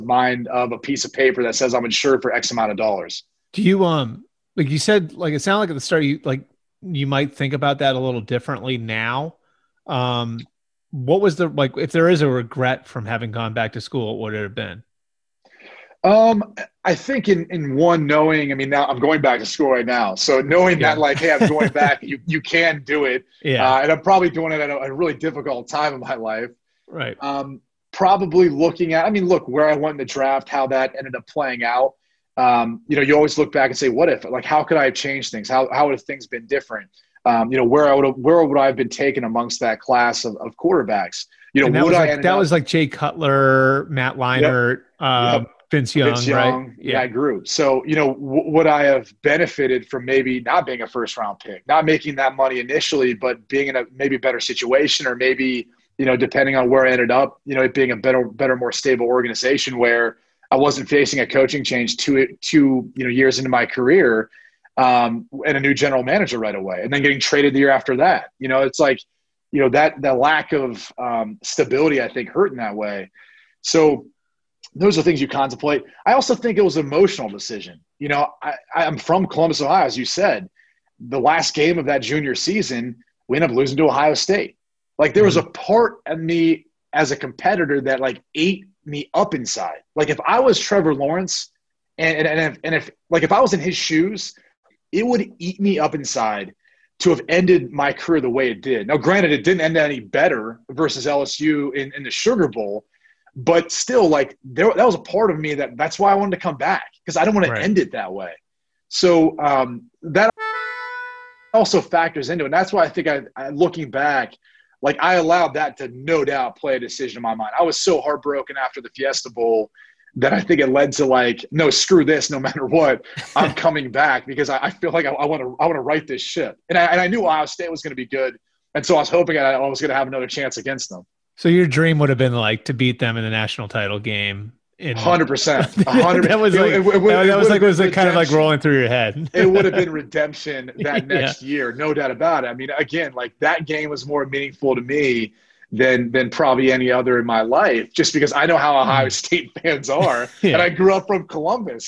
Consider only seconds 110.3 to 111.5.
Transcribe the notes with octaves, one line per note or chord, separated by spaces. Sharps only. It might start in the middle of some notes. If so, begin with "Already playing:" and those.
A4
B4